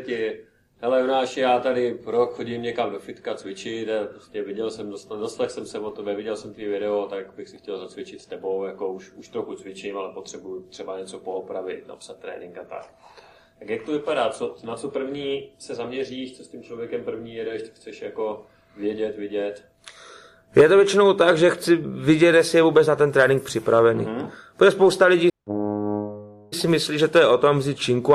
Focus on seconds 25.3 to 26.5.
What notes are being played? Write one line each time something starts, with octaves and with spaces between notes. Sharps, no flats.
G#2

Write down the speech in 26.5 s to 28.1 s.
si myslí, že to je o tom vzít činku